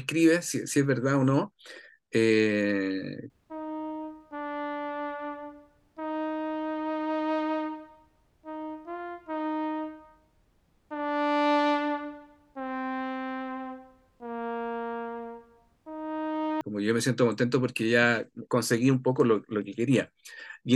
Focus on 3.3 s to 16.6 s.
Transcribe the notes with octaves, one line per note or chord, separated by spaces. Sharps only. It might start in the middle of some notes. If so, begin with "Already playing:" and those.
D#4
D4
D#4
D#4
F4
D#4
D4
C4
A#3
D#4